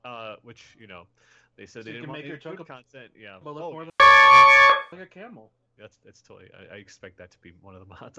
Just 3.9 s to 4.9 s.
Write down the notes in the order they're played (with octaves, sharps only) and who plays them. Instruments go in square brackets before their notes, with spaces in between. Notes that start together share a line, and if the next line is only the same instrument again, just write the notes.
[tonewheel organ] C#5 A5 C#6 D6 G#6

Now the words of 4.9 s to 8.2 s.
like a camel. That's that's totally. I, I expect that to be one of the mods.